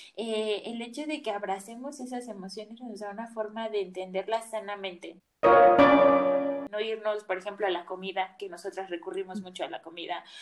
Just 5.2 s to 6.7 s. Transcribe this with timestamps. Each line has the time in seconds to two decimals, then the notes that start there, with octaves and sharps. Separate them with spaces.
5.43 F4 A#4 C#5 D#5 D#6
5.79 C#4 D5 D6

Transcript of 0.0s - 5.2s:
eh, el hecho de que abracemos esas emociones nos da una forma de entenderlas sanamente,